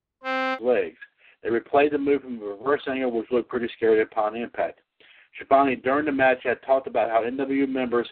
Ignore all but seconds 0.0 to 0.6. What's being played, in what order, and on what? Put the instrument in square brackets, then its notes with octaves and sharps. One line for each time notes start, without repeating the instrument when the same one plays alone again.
[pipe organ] C4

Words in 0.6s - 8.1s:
legs. They replayed the move from a reverse angle, which looked pretty scary upon impact. Schiavone, during the match, had talked about how NW members